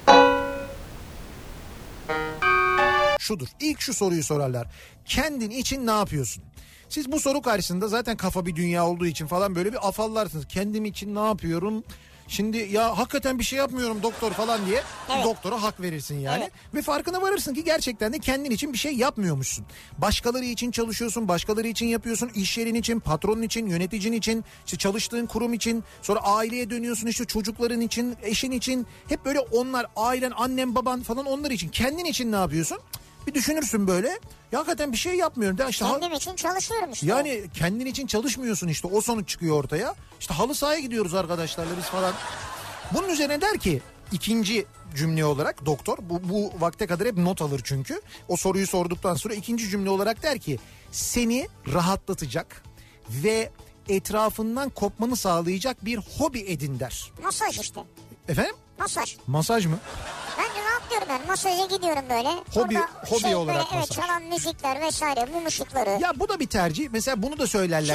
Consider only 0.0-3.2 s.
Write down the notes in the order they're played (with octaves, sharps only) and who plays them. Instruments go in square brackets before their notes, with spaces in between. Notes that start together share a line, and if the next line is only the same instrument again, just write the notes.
[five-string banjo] C#4 B4
[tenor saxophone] D#3
[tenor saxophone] F#4 [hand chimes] D#6 G6 D7
[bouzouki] D4 A5 [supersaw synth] D5 [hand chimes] G#5 A6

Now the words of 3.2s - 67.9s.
şudur. İlk şu soruyu sorarlar. Kendin için ne yapıyorsun? Siz bu soru karşısında zaten kafa bir dünya olduğu için falan böyle bir afallarsınız. Kendim için ne yapıyorum? Şimdi ya hakikaten bir şey yapmıyorum doktor falan diye Evet. doktora hak verirsin yani. Evet. Ve farkına varırsın ki gerçekten de kendin için bir şey yapmıyormuşsun. Başkaları için çalışıyorsun, başkaları için yapıyorsun, iş yerin için, patronun için, yöneticin için, işte çalıştığın kurum için, sonra aileye dönüyorsun işte çocukların için, eşin için. Hep böyle onlar, ailen, annen, baban falan onlar için. Kendin için ne yapıyorsun? Bir düşünürsün böyle. Ya hakikaten bir şey yapmıyorum. Ya işte Kendim için çalışıyorum işte. yani kendin için çalışmıyorsun işte o sonuç çıkıyor ortaya. İşte halı sahaya gidiyoruz arkadaşlarla biz falan. Bunun üzerine der ki ikinci cümle olarak doktor bu, bu vakte kadar hep not alır çünkü. O soruyu sorduktan sonra ikinci cümle olarak der ki seni rahatlatacak ve etrafından kopmanı sağlayacak bir hobi edin der. Masaj işte. Efendim? Masaj. Masaj mı? Ben gidiyorum ben. Masaja gidiyorum böyle. Hobi- Orada hobi olarak böyle, Evet masaj. çalan müzikler vesaire mum ışıkları. Ya bu da bir tercih. Mesela bunu da söylerler.